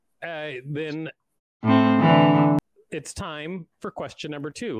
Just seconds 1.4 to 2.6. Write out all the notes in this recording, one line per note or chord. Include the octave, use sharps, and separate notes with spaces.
A2 C4
D3 E3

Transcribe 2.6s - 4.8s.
it's time for question number two.